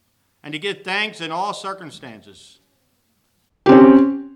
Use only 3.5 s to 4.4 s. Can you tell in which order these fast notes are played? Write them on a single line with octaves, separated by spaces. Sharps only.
G4 C4 C#4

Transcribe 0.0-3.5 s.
and to give thanks in all circumstances,